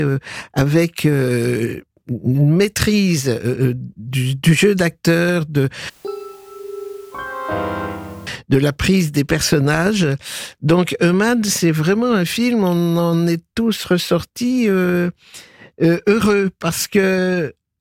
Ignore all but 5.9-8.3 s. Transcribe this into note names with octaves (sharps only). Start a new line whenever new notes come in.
G4 G#4 E6
C4 C#4 C5 C#6 G6
E2 G2 D#4 B4 F5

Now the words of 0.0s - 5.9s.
euh, avec euh, une maîtrise euh, du, du jeu d'acteur, de,